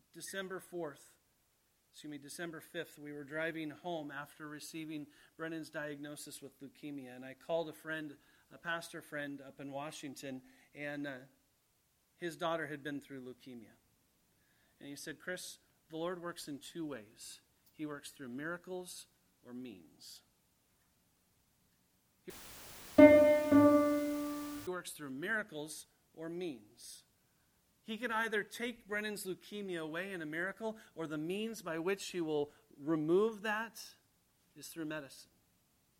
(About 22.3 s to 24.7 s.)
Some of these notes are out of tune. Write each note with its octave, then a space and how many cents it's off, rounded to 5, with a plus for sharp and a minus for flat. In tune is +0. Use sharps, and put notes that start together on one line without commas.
D4 +30
D4 -5